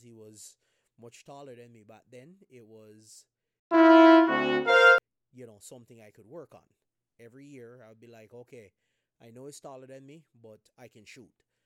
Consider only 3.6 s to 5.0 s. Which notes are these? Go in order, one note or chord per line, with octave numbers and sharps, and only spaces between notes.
E4 F4
D2 C4 F#4
A#4 C5 F5